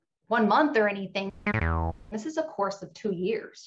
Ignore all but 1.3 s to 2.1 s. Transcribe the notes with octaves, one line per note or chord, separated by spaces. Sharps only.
G#3
A2
E2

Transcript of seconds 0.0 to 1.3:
one month or anything.